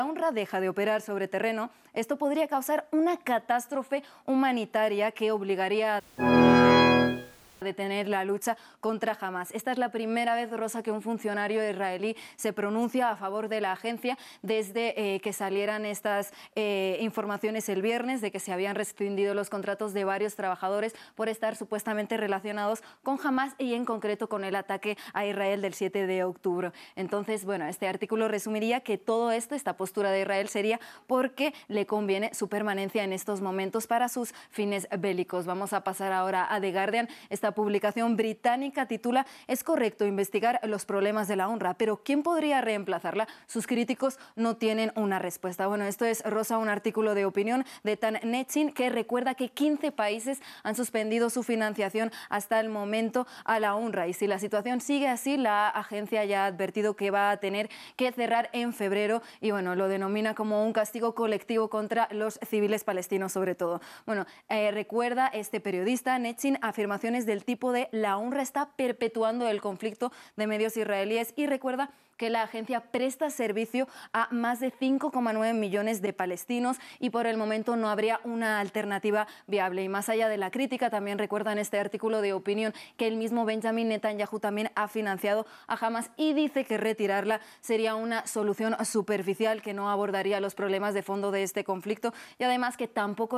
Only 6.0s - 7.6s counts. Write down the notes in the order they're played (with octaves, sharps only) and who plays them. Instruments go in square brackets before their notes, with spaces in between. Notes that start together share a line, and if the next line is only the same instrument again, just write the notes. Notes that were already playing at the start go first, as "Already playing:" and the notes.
[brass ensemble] E2 B2 G#5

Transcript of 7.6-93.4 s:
detener la lucha contra Hamas. Esta es la primera vez, Rosa, que un funcionario israelí se pronuncia a favor de la agencia desde eh, que salieran estas eh, informaciones el viernes de que se habían rescindido los contratos de varios trabajadores por estar supuestamente relacionados con Hamas y en concreto con el ataque a Israel del 7 de octubre. Entonces, bueno, este artículo resumiría que todo esto, esta postura de Israel sería porque le conviene su permanencia en estos momentos para sus fines bélicos. Vamos a pasar ahora a The Guardian. Esta publicación británica titula Es correcto investigar los problemas de la honra, pero ¿quién podría reemplazarla? Sus críticos no tienen una respuesta. Bueno, esto es, Rosa, un artículo de opinión de Tan Netsin que recuerda que 15 países han suspendido su financiación hasta el momento a la honra. Y si la situación sigue así, la agencia ya ha advertido que va a tener que cerrar en febrero y bueno, lo denomina como un castigo colectivo contra los civiles palestinos sobre todo. Bueno, eh, recuerda este periodista, Netsin, afirmaciones del tipo de la UNRWA está perpetuando el conflicto de medios israelíes y recuerda que la agencia presta servicio a más de 5,9 millones de palestinos y por el momento no habría una alternativa viable. Y más allá de la crítica, también recuerda en este artículo de opinión que el mismo Benjamin Netanyahu también ha financiado a Hamas y dice que retirarla sería una solución superficial que no abordaría los problemas de fondo de este conflicto y además que tampoco